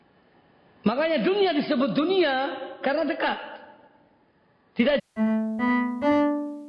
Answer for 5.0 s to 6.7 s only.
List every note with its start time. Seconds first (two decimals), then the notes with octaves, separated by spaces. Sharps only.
5.16 A3
5.59 B3
6.02 D4